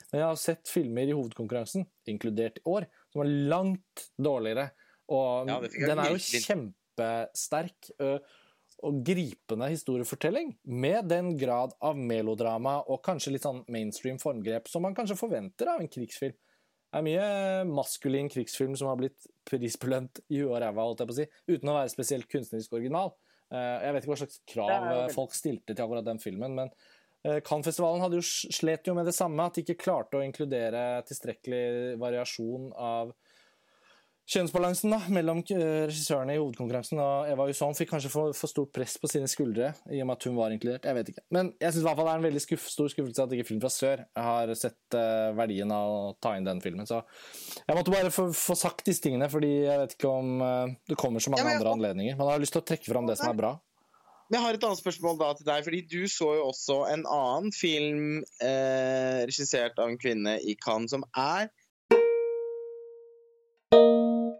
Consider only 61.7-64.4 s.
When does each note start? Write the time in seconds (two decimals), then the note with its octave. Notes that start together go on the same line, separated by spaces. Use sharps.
61.91 A#4
63.72 A#3 D#5